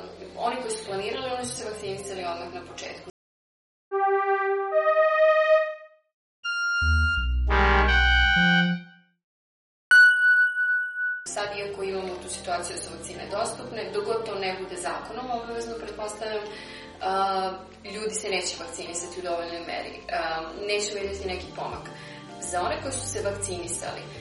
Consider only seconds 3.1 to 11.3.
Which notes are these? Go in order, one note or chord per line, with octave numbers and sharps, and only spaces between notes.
G4
D#5
F6
D#2
B1
D#3 G3 G#3
F#5 G5
F3
F#6